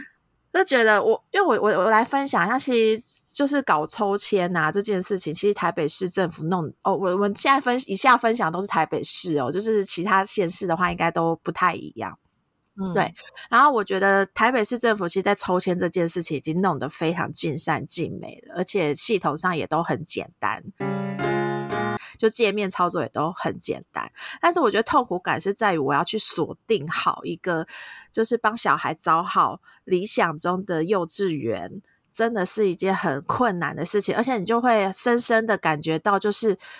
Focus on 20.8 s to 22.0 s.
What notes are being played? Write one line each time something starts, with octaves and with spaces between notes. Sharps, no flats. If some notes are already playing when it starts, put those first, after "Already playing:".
Already playing: C#3 G3
C#3 G#3 F4
A#2 G#3 F4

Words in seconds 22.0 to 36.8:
就界面操作也都很简单。但是我觉得痛苦感是在于我要去锁定好一个，就是帮小孩找好理想中的幼稚园，真的是一件很困难的事情，而且你就会深深的感觉到，就是